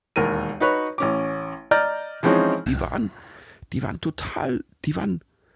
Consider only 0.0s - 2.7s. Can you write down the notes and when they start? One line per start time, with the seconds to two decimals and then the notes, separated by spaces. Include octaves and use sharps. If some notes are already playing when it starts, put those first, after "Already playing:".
0.16 E1 D#2 A#4 D#7
0.60 D#4 F#4 B4 C#5
0.98 A1 C#4 D6
1.71 D5 D#5 A#5 F6 G6
2.23 E3 F3 G#3 C4 C#4 D#4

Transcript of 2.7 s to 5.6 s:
Die waren, die waren total, die waren,